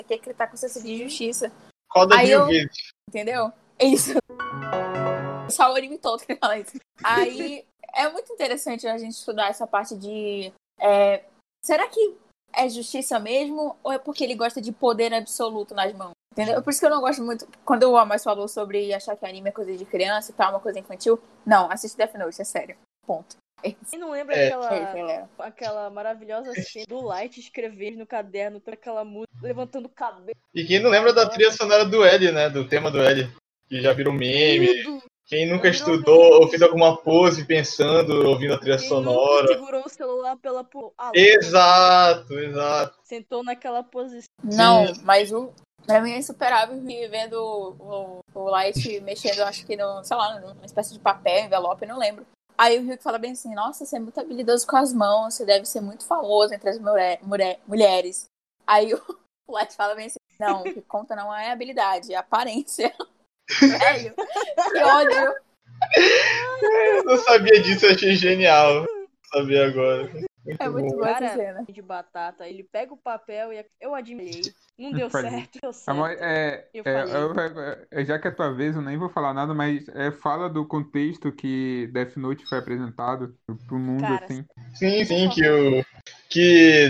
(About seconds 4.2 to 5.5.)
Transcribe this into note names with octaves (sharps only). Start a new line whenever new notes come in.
B3
C#6 F#6
C#3
E5
F#3 C#5 F#5
C#3 E5
C#5
C#3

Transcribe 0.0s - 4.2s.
o que, que ele tá com senso de justiça. Roda Aí mil eu-. Entendeu? Isso,